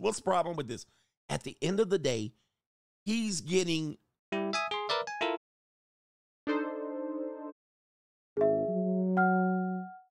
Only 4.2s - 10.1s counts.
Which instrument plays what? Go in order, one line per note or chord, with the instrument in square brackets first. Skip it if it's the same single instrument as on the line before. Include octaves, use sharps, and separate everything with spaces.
[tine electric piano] G3 E4 G4
E5 G#5 D#6
G#4 C6
A#4 B4 D5 E5
G#5
E4 F4 A4 A#4
[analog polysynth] D4 D#4 A4 C5
[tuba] G#1 [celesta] G#4 E5
[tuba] F#3
[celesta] F#5 F6